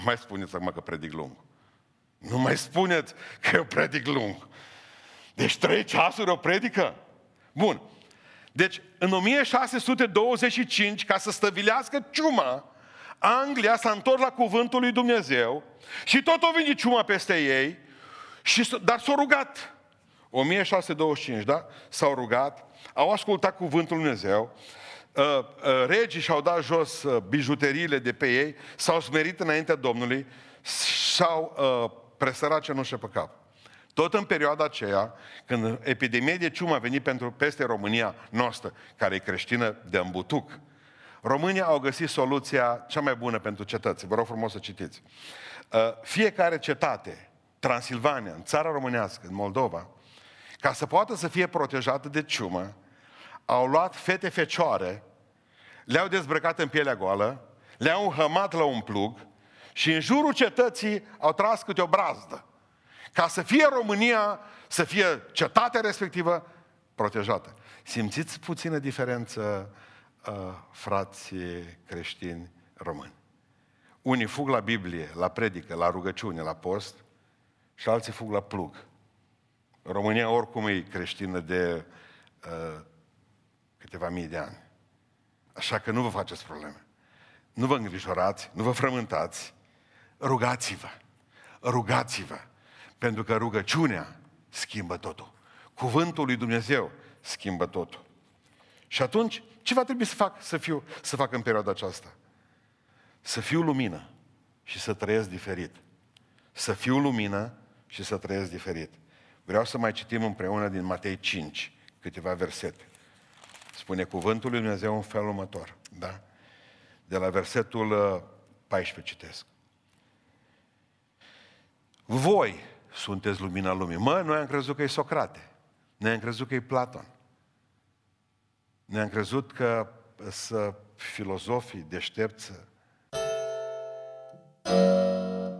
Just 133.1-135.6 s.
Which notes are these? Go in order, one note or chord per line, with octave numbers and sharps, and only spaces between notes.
C3 A4
F#2 A#3 C#4 E4